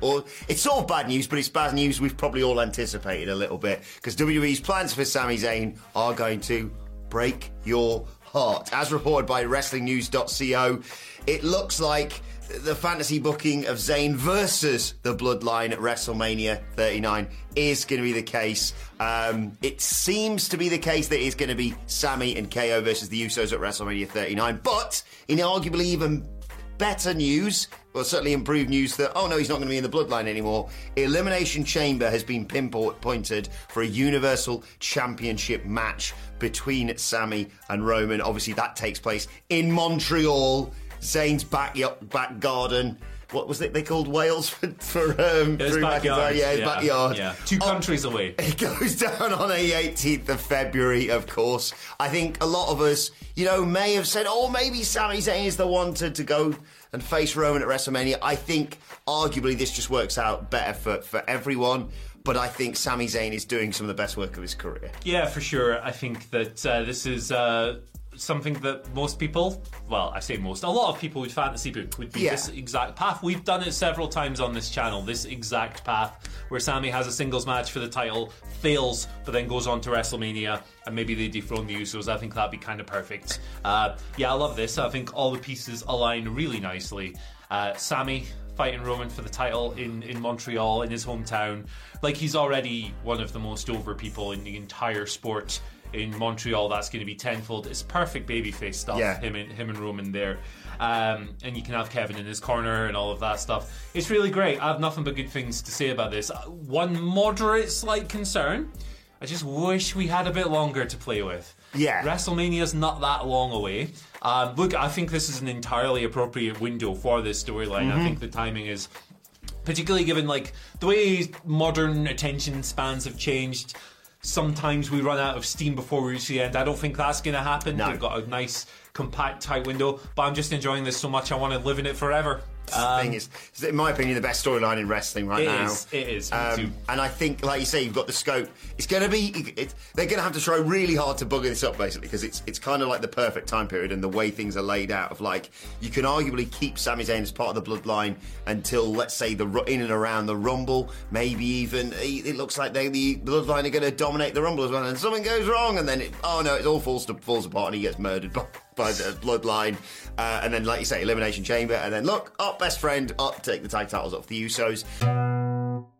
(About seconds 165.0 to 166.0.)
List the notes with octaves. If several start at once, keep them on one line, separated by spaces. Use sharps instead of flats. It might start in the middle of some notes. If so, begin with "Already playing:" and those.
B2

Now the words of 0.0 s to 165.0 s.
Or it's sort of bad news, but it's bad news we've probably all anticipated a little bit because WWE's plans for Sami Zayn are going to break your heart. As reported by WrestlingNews.co, it looks like the fantasy booking of Zayn versus the Bloodline at WrestleMania 39 is going to be the case. Um, it seems to be the case that it's going to be Sami and KO versus the Usos at WrestleMania 39, but in arguably even better news, or certainly improved news that, oh no, he's not going to be in the bloodline anymore. Elimination Chamber has been pinpointed for a Universal Championship match between Sami and Roman. Obviously, that takes place in Montreal, Zayn's back, back garden. What was it they called Wales for, for um, His Drew backyard. McIntyre? Yeah, his backyard. Yeah. Two Oh, countries away. it goes down on the 18th of February, of course. I think a lot of us, you know, may have said, oh, maybe Sami Zayn is the one to, to go and face Roman at WrestleMania. I think arguably this just works out better for, for everyone. But I think Sami Zayn is doing some of the best work of his career. Yeah, for sure. I think that uh, this is uh, something that most people, well, I say most, a lot of people would fantasy book would be Yeah. this exact path. We've done it several times on this channel, this exact path where Sami has a singles match for the title, fails, but then goes on to WrestleMania and maybe they dethrone the Usos. I think that'd be kind of perfect. Uh, yeah, I love this. I think all the pieces align really nicely. Uh, Sami fighting Roman for the title in, in Montreal, in his hometown. Like, he's already one of the most over people in the entire sport. In Montreal, that's going to be tenfold. It's perfect babyface stuff. Yeah. Him and him and Roman there, um, and you can have Kevin in his corner and all of that stuff. It's really great. I have nothing but good things to say about this. Uh, One moderate, slight concern. I just wish we had a bit longer to play with. Yeah. WrestleMania's not that long away. Um, look, I think this is an entirely appropriate window for this storyline. Mm-hmm. I think the timing is particularly given like the way modern attention spans have changed. Sometimes we run out of steam before we reach the end. I don't think that's going to happen. No. We've got a nice, compact, tight window. But I'm just enjoying this so much. I want to live in it forever. the thing is, in my opinion, the best storyline in wrestling right Um, It now. is, it is, Um, and I think, like you say, you've got the scope. It's going to be. It, they're going to have to try really hard to bugger this up, basically, because it's it's kind of like the perfect time period and the way things are laid out. Of like, you can arguably keep Sami Zayn as part of the bloodline until, let's say, the in and around the Rumble. Maybe even it it looks like they, the bloodline are going to dominate the Rumble as well. And something goes wrong, and then it, oh no, it all falls to, falls apart, and he gets murdered by, by the bloodline. Uh, and then, like you say, elimination chamber, and then look, up best friend, up take the tag titles off the Usos.